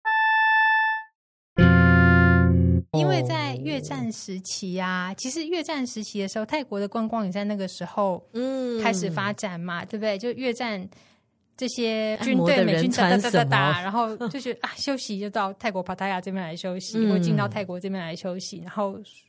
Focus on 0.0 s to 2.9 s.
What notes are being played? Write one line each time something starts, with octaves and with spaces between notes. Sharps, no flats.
A5
F2 B2 F3 F4